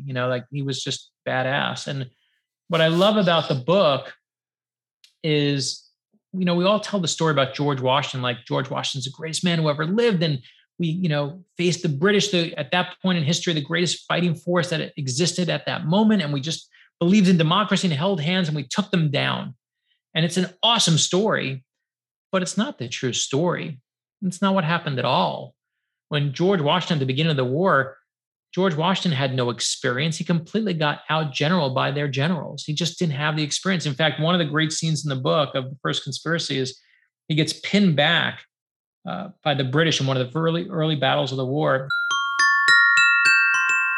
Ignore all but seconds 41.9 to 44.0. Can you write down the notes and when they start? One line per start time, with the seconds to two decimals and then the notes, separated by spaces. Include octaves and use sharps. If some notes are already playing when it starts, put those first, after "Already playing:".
Already playing: F6
42.11 C#6
42.39 C#6 A6
42.68 F6 A#6
42.97 F6 E7
43.25 G6 E7
43.54 C6
43.69 E7